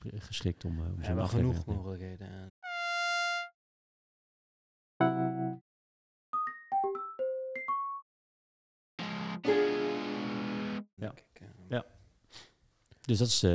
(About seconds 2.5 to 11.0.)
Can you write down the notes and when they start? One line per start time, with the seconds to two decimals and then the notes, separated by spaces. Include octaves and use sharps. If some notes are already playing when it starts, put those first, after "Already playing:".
2.65 F5
5.00 C3 F#3 E4 F#5
6.33 D#6
6.47 A#6
6.72 G5
6.84 G4
6.95 E6
7.19 C5
7.56 C7
7.68 C#6
9.00 F3 G#3
9.45 G#3 B3 D4 F4 G#4